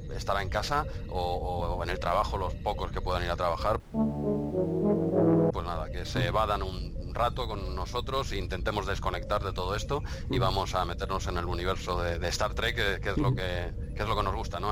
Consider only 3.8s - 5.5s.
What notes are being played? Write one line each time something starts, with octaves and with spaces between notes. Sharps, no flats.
D2 D3 A3
G#3
F#2 E3 F#3
G#3
G#2 E3 F#3